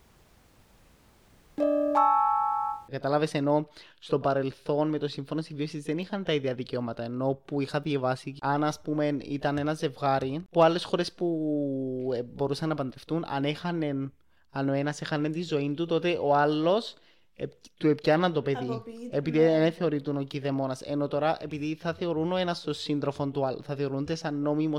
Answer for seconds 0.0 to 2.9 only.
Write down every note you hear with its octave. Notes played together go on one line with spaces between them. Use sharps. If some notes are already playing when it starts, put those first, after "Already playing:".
D4 D5 D#5
G#5 A5 C#6 E6